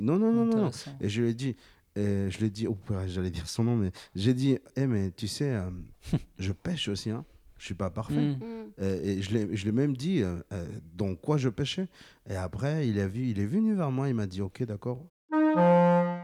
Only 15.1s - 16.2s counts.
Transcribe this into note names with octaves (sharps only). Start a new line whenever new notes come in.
D#4
F3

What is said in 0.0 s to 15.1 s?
Non, non, non, non. Et je lui ai dit, euh, je lui ai dit, oh, j'allais dire son nom, mais j'ai dit, eh, mais tu sais, euh, je pêche aussi, hein. Je suis pas parfait. Mm. Mm. Euh, et je l'ai je l'ai même dit euh, euh, dans quoi je pêchais. Et après, il, a vu, il est venu vers moi, il m'a dit Ok, d'accord,